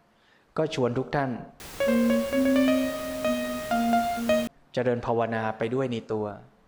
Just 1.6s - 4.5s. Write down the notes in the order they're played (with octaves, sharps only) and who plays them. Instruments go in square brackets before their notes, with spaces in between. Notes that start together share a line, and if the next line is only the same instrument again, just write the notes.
[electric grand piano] C#5
[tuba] A#3 [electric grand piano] C5
[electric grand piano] C#5
[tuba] C4 [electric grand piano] C#5
[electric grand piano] C#5
D5
D#5
[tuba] B3 [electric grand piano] D#5
[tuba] A#3 [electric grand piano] F5
[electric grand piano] F5
[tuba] A#3
[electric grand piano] D#5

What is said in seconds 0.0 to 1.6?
ก็ชวนทุกท่านจ